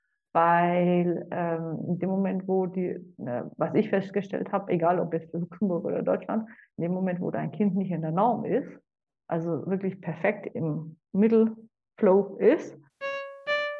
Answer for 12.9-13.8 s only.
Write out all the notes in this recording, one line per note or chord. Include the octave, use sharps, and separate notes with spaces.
C#5
D5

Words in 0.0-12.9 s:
weil ähm, in dem Moment, wo die, äh, was ich festgestellt habe, egal ob jetzt Luxemburg oder Deutschland, in dem Moment, wo dein Kind nicht in der Norm ist, also wirklich perfekt im Mittelflow ist,